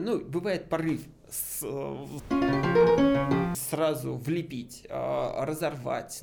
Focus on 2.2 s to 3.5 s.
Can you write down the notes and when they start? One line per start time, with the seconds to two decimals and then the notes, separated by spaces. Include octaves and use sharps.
2.30 C#4 F4
2.42 F4
2.48 C#3
2.53 G4
2.63 F3 G4
2.75 A#4
2.81 E2
2.87 A#4
2.98 C#4 C#5
3.14 C#3
3.31 F3 G4